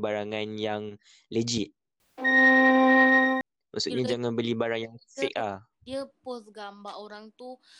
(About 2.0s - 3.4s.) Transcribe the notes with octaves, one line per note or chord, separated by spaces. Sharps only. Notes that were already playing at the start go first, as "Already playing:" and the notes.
C4 A#6